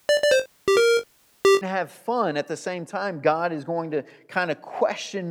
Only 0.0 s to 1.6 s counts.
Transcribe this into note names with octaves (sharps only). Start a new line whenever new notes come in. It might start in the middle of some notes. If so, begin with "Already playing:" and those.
D5
D5
C5
G4
A#4
G4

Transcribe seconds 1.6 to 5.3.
to have fun at the same time, God is going to kind of question